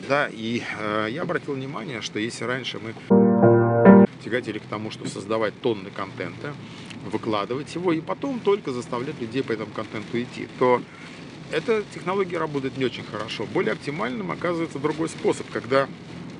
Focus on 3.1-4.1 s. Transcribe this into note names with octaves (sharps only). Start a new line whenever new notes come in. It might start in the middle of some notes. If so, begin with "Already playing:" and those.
Already playing: A#2 G3 A#3
A#2
G3 A#3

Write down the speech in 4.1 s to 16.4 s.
тяготели к тому, что создавать тонны контента, выкладывать его и потом только заставлять людей по этому контенту идти, то эта технология работает не очень хорошо. Более оптимальным оказывается другой способ, когда